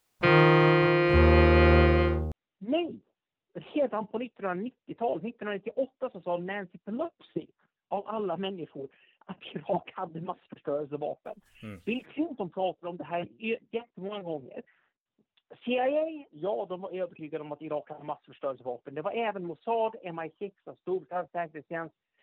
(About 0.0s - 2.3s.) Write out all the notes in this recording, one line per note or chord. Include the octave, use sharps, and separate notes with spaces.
D#3 F3
D#2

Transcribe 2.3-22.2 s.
Nej! Redan på 1990-talet, 1998, så sa Nancy Pelosi av alla människor att Irak hade massförstörelsevapen. Mm. Bill Clinton pratade om det här jättemånga gånger. CIA, ja, de var övertygade om att Irak hade massförstörelsevapen. Det var även Mossad, MI6, alltså Storbritanniens säkerhetstjänst,